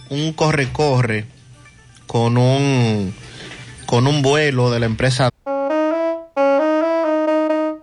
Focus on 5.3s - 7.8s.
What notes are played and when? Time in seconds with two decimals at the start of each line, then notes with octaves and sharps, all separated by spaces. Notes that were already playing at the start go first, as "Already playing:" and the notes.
5.46 C#4
5.69 D#4
5.92 E4
6.37 C#4
6.59 D#4
6.82 E4
7.04 D#4
7.27 D#4
7.49 D#4